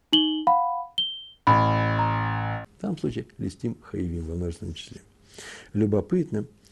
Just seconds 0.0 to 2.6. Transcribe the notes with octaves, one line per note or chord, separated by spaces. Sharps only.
D#4 F#7 G7
F5 F#5 B5
G7
A1 B5
A#5